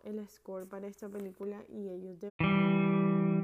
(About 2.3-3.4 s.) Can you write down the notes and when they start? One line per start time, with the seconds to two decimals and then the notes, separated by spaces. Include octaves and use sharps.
2.40 E3 G3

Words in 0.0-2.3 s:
el score para esta película y ellos de